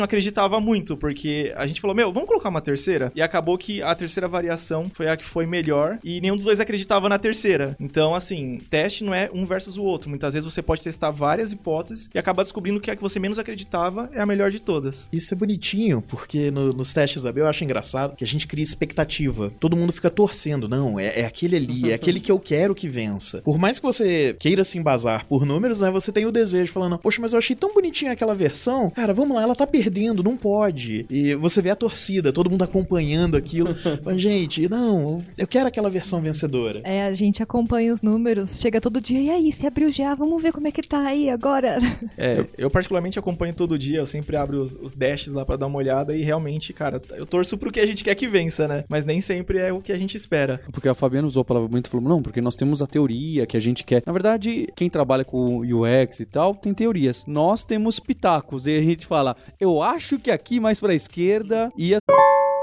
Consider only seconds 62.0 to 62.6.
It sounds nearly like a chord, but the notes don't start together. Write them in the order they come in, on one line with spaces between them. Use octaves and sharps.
C#5 C6 A5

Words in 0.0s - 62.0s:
não acreditava muito, porque a gente falou, meu, vamos colocar uma terceira? E acabou que a terceira variação foi a que foi melhor e nenhum dos dois acreditava na terceira. Então, assim, teste não é um versus o outro. Muitas vezes você pode testar várias hipóteses e acabar descobrindo que a que você menos acreditava é a melhor de todas. Isso é bonitinho, porque no- nos testes AB eu acho engraçado que a gente cria expectativa. Todo mundo fica torcendo. Não, é, é aquele ali, é aquele que eu quero que vença. Por mais que você queira se embasar por números, né? Você tem o desejo falando, poxa, mas eu achei tão bonitinha aquela versão. Cara, vamos lá, ela tá perdendo, não pode. E você vê a torcida, todo mundo acompanhando aquilo. Fala, gente, não, eu quero aquela versão vencedora. É, a gente acompanha os números. chega todo dia, e aí, você abriu já? Vamos ver como é que tá aí agora. É, eu particularmente acompanho todo dia, eu sempre abro os, os dashes lá pra dar uma olhada e realmente, cara, eu torço pro que a gente quer que vença, né? Mas nem sempre é o que a gente espera. Porque a Fabiana usou a palavra muito e falou, não, porque nós temos a teoria que a gente quer. Na verdade, quem trabalha com UX e tal, tem teorias. Nós temos pitacos e a gente fala, eu acho que aqui mais pra esquerda ia